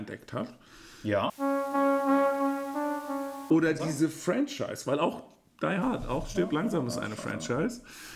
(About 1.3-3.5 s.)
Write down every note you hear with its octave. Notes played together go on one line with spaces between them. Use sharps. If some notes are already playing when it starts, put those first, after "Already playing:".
C#4
C#4
C#4
C#4
D4
C#4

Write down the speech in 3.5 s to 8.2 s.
Oder diese Franchise, weil auch Die Hard, auch Stirb ja, langsam ist eine Franchise.